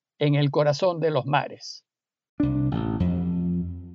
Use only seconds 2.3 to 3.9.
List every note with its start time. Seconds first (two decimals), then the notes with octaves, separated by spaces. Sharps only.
2.40 C2 D4
2.71 A1
3.00 F2